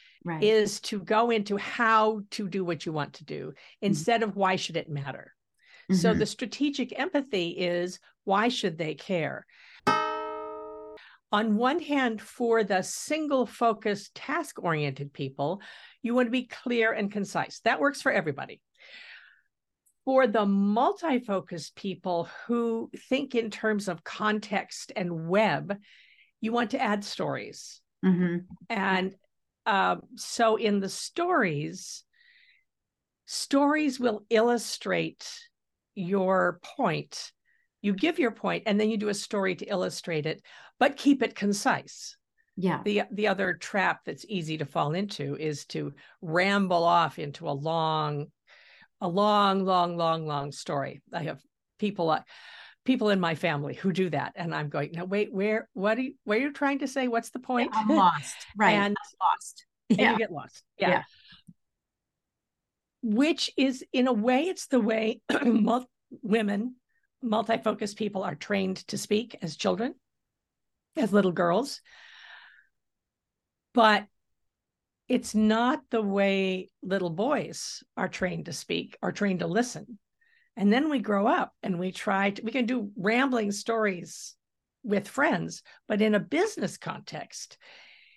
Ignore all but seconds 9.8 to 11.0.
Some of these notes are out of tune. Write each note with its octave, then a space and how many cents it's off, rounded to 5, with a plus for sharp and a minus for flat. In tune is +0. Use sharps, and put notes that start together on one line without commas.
D#4 +0 A4 -30